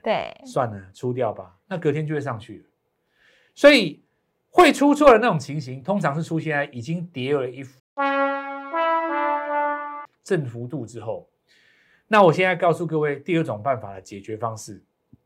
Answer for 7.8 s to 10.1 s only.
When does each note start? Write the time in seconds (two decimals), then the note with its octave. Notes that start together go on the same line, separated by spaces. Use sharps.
7.98 C#4
8.72 E4
9.09 D4
9.47 D4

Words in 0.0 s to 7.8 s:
对，算了，出掉吧。那隔天就会上去了。所以会出错的那种情形，通常是出现在已经跌了一